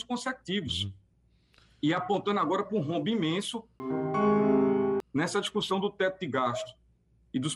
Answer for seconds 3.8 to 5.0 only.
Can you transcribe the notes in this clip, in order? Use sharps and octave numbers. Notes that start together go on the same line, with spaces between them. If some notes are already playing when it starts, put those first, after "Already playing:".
Already playing: C3 C6
D#3
G#3 C#6
C3